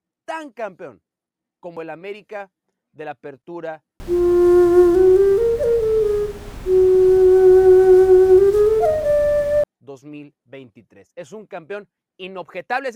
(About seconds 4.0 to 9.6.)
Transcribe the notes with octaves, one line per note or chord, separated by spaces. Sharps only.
F4
F#4
G4
A#4
D5
A#4
A4
G#4
F#4
G4
G#4
A4
F5
D#5
D5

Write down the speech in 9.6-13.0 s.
2023. Es un campeón inobjetables.